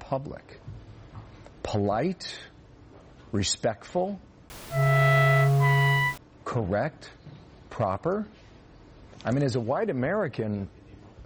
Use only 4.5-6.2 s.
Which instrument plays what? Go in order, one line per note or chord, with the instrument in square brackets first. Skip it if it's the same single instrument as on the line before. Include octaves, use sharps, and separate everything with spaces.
[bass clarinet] C#3 [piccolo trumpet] E5
[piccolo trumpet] B5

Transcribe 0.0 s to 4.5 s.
public. Polite, respectful,